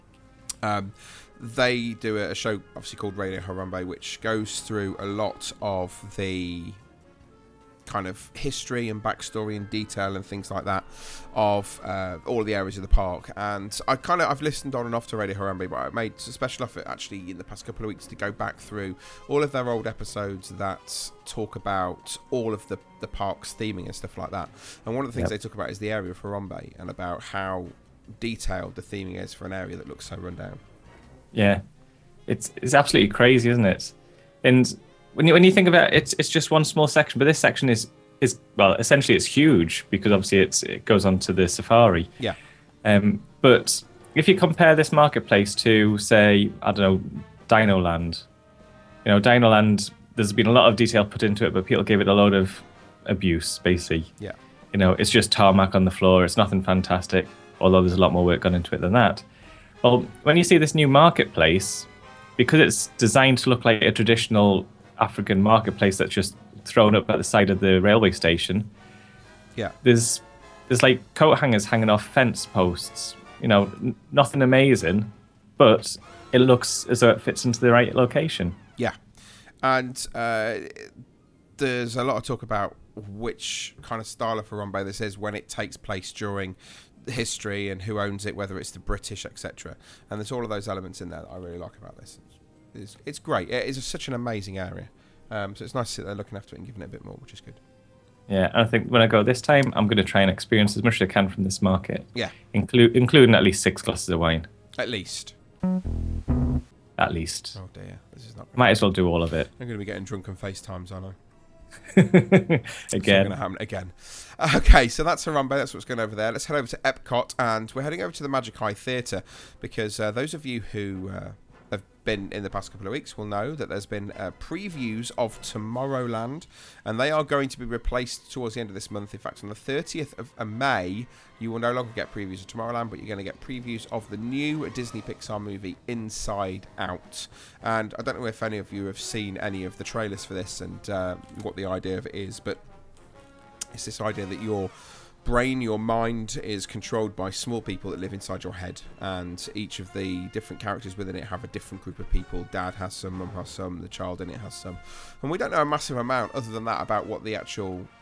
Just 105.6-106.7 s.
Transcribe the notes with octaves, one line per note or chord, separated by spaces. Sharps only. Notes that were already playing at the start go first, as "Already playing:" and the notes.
F#3
E1
D#1 C#2 C3 B3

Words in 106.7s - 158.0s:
at least. Oh dear, this is not. Might as well do all of it I'm going to be getting drunken FaceTimes, aren't I? It's again. going to happen again. Okay, so that's Harambe. That's what's going over there. Let's head over to Epcot, and we're heading over to the Magic Eye Theatre because uh, those of you who uh, been in the past couple of weeks will know that there's been uh, previews of Tomorrowland, and they are going to be replaced towards the end of this month. In fact, on the 30th of May, you will no longer get previews of Tomorrowland, but you're going to get previews of the new Disney Pixar movie Inside Out. And I don't know if any of you have seen any of the trailers for this and uh, what the idea of it is, but it's this idea that you're brain, your mind is controlled by small people that live inside your head, and each of the different characters within it have a different group of people. Dad has some, mum has some, the child in it has some, and we don't know a massive amount other than that about what the actual